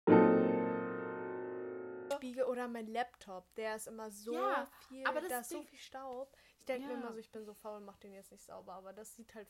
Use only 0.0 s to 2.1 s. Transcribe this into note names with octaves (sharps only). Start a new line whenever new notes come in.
A#2 F#3 C4 D#4 A4